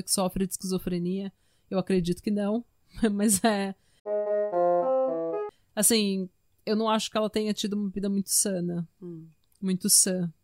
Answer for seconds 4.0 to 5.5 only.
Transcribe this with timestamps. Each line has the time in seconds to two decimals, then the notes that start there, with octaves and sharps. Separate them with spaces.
4.06 G#3
4.26 G#3
4.52 F3
4.82 C4
5.07 E3
5.32 G#4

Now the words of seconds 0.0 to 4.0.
que sofre de esquizofrenia. Eu acredito que não. Mas é.